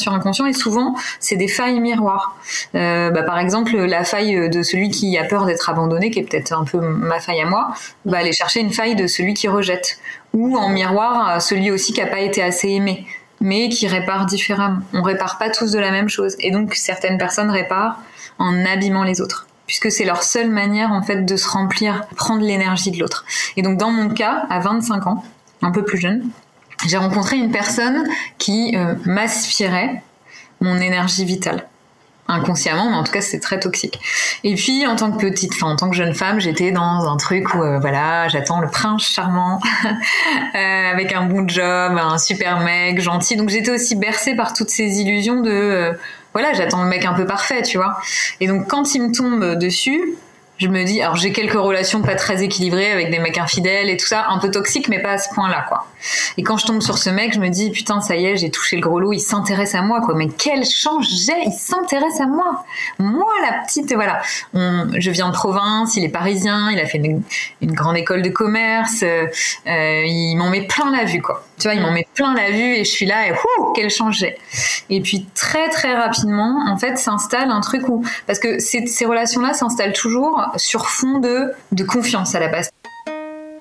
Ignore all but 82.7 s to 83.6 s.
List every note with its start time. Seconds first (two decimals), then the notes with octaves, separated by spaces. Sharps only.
82.85 A#5
83.07 D#4